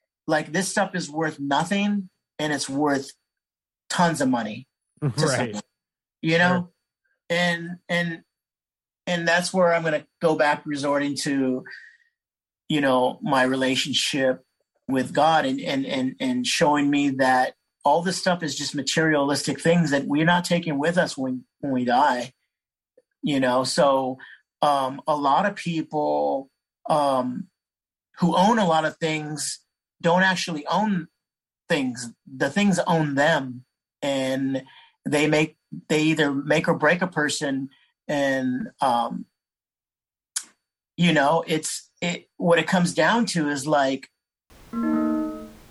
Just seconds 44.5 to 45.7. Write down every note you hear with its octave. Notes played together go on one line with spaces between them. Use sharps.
A#3
D#4
A3